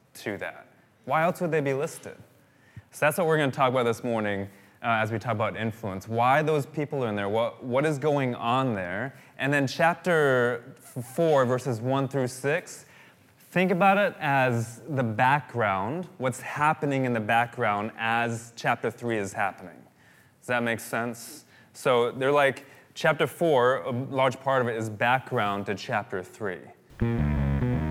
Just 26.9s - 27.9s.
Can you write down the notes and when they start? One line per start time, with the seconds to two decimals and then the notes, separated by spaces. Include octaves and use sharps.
27.02 A#2
27.19 D2
27.36 C#2
27.61 B2
27.74 D#2